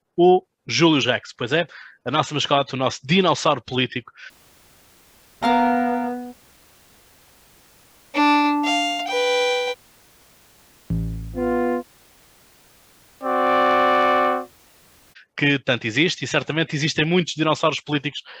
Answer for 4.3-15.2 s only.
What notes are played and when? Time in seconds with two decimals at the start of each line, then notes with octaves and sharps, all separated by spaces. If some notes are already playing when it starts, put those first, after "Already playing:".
5.43 B3 A#4 F5 A#5
8.15 D4
8.65 F5
9.07 B4 G5
10.90 A1
11.36 B3 F4
13.24 C4 F#4 D5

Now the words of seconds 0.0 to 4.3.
o Júlio Rex. Pois é, a nossa mascote, o nosso dinossauro político